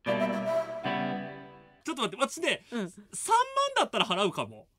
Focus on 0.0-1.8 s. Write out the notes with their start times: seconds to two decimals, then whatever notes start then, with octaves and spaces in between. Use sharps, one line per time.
0.06 B2 G3 A#3 E4 D5
0.19 E5
0.33 E5
0.46 E5
0.83 C#3 G3 B3 E4 F#5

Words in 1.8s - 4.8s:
ちょっと待って、私ね、うん。3万 だったら払うかも。